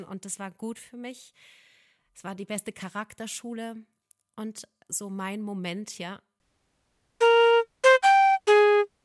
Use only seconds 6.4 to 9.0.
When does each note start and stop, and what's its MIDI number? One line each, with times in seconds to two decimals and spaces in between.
7.21 7.59 70
7.84 7.96 72
8.03 8.34 79
8.47 8.80 68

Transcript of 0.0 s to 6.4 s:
Und das war gut für mich. Es war die beste Charakterschule und so mein Moment, ja,